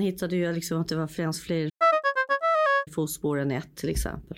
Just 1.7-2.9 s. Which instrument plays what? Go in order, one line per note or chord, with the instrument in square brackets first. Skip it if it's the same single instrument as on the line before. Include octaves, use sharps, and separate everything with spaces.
[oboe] E5
D#5
C#5
C5
C#5
E5
D#5
C#5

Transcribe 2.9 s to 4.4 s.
fotspår än ett till exempel.